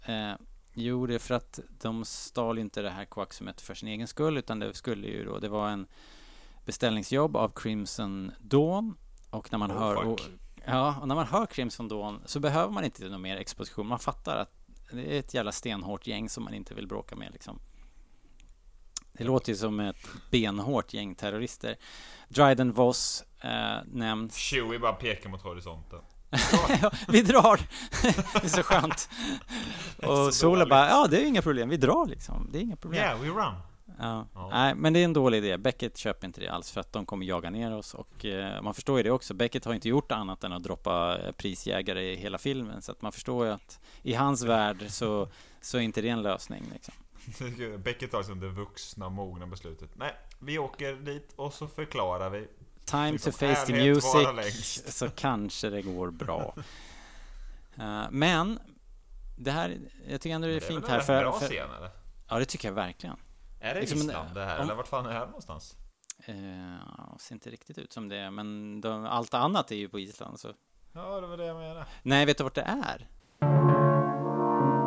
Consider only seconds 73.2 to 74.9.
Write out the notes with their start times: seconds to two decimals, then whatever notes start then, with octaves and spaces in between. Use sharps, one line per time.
73.42 D3 A3 C#4 F4 C#5
73.56 C#3
73.69 D3
74.20 A3 D4 F4 A#4
74.60 C#3